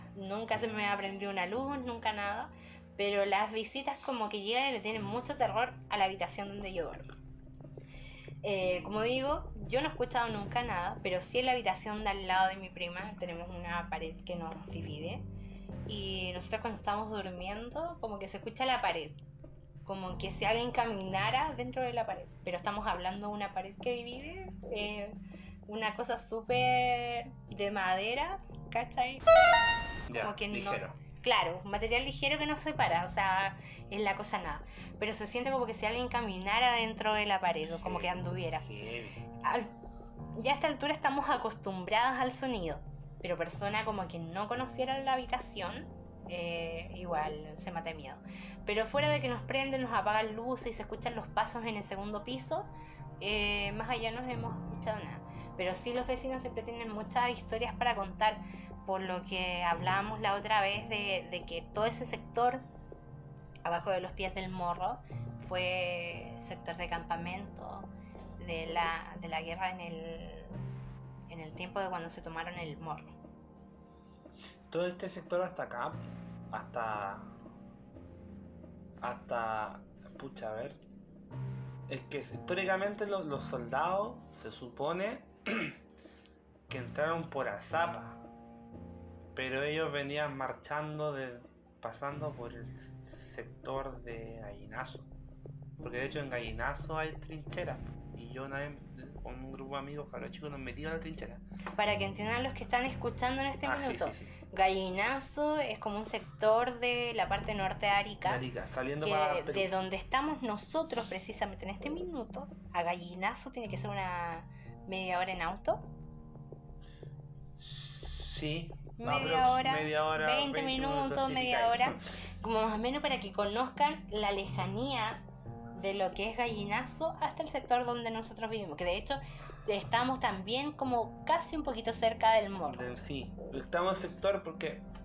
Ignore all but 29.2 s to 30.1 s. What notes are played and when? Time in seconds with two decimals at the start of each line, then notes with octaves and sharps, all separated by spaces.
29.27 E5
29.36 F#5
29.44 F5
29.53 A#5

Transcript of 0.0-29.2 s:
Nunca se me ha prendido una luz, nunca nada. Pero las visitas como que llegan y le tienen mucho terror a la habitación donde yo duermo. Eh, como digo, yo no he escuchado nunca nada, pero sí en la habitación de al lado de mi prima tenemos una pared que nos divide. Y nosotros cuando estamos durmiendo, como que se escucha la pared. Como que si alguien caminara dentro de la pared. Pero estamos hablando de una pared que divide. eh, una cosa súper de madera, ¿cachai?